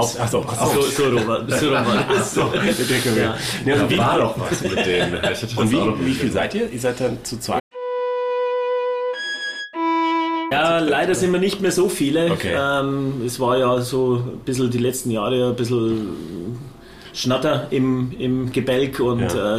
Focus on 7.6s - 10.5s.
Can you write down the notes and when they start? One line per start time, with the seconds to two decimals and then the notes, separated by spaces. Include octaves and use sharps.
7.77 B4
9.14 G#6
9.75 E4